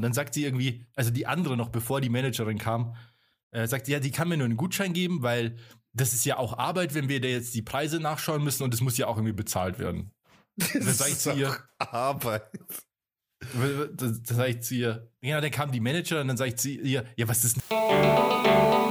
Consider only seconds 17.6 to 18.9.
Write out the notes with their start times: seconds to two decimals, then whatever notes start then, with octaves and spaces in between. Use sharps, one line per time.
17.71 A3
17.89 D2 D3 G3
18.03 A3
18.17 B3
18.31 B3
18.45 D2 D3 G3 A3
18.72 B3